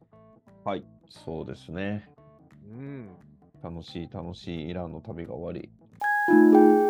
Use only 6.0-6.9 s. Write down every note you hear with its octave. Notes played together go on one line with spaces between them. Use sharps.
G#5 G#6
A3 D#4 F4
G#4 G5